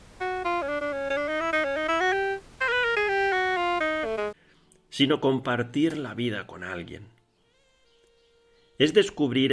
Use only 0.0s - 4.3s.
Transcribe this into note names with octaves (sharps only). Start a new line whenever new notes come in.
F#4
F4
C#4
D4
D4
C#4
C#4
D4
D#4
E4
D#4
C#4
D#4
E4
F#4
G4
C5
A#4
B4
A#4
G#4
G4
F#4
F4
D#4
A3
G#3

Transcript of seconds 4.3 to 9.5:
sino compartir la vida con alguien. Es descubrir